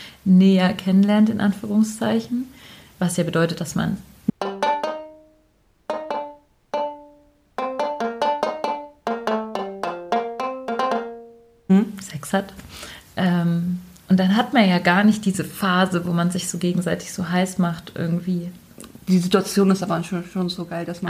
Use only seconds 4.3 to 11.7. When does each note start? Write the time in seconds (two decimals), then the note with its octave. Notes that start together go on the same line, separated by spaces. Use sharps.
4.41 G3
4.63 D4
4.83 D#4
5.90 D#4
6.10 D4
6.74 D4
7.58 C4
7.79 D4
8.00 A#3
8.22 D4
8.43 D#4
8.64 D4
9.07 A#3
9.27 A3
9.55 G3
9.83 F3
10.12 A#3
10.40 C4
10.68 A#3
10.79 C4
10.91 A#3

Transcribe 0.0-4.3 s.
näher kennenlernt, in Anführungszeichen. Was ja bedeutet, dass man